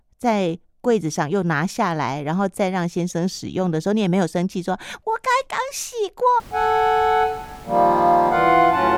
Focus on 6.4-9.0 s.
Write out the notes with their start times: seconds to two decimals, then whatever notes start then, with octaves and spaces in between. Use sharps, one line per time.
6.53 A4 F#5 G#5
7.65 D#3 F3 G3 A#3
8.30 E3 F4 F5 F#5
8.72 A2 F#3 C#4 F4 F#5 A5